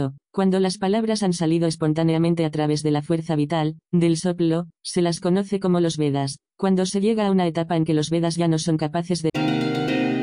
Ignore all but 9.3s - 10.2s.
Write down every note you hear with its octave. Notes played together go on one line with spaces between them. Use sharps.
C3 D#3 A#3 F5
F#5
F5
F#5
C3 D#3 A#3 D#5